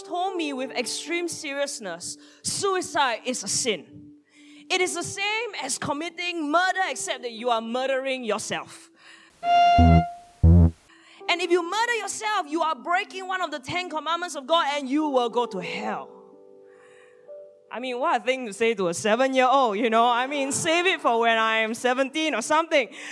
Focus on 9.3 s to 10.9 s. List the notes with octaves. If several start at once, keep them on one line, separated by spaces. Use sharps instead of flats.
F5
E2
E2
F2
E2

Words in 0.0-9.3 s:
told me with extreme seriousness, suicide is a sin. It is the same as committing murder, except that you are murdering yourself.